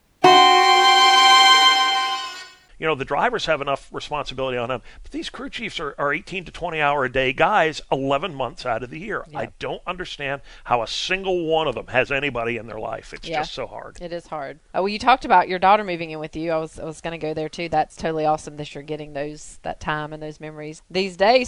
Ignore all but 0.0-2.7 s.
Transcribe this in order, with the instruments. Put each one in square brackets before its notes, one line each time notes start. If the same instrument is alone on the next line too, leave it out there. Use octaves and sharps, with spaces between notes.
[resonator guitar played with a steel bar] F#4 [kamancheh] G5 C6